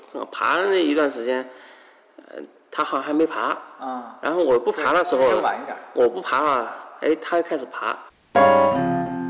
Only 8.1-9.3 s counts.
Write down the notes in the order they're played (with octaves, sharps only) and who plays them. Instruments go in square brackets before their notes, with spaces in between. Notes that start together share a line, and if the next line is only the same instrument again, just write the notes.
[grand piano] G#2 G3 C#4 [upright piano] C#5 F5
[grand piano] C#2 C3 F3
C3 F3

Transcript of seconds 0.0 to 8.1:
爬那一段时间，呃，他好像还没爬。啊。然后我不爬的时候，我不爬了，哎，他开始爬。